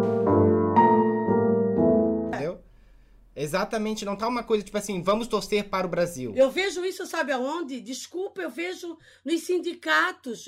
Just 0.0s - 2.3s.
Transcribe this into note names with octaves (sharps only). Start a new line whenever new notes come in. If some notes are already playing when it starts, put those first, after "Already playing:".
Already playing: A2 G3 A#3
G2 F3 A3
A#2 A3 A#5
A2 G3 A#3
E2 E3 A3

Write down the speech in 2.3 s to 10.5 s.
entendeu? Exatamente, não tá uma coisa tipo assim, vamos torcer para o Brasil. Eu vejo isso, sabe aonde? Desculpa, eu vejo nos sindicatos.